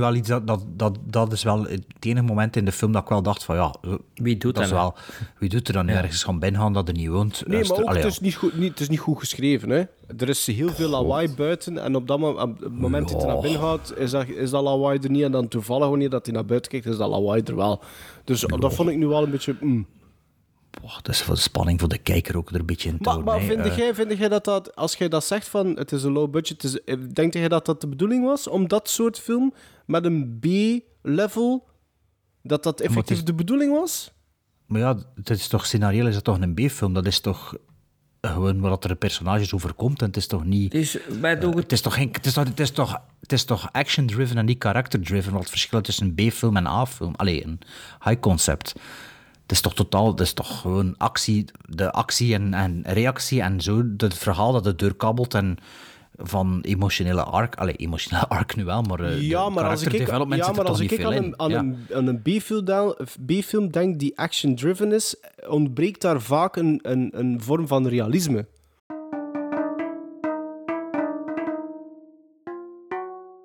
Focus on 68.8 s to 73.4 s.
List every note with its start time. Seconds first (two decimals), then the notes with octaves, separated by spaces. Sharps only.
68.90 D#4
69.13 D4
69.35 D4
69.52 D4
69.57 D#4
69.79 E4
70.24 D#4
70.68 E4
70.94 D4
70.98 D#4
71.28 D#4
71.37 E4
71.47 D#4
72.47 F4
72.91 F#4